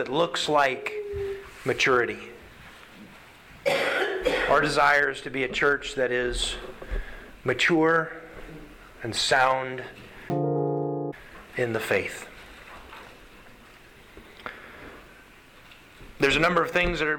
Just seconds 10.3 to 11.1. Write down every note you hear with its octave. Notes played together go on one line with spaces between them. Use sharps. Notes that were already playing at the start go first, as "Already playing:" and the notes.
Already playing: D3 F3 G#4
A#4
G#4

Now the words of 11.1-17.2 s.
in the faith. There's a number of things that are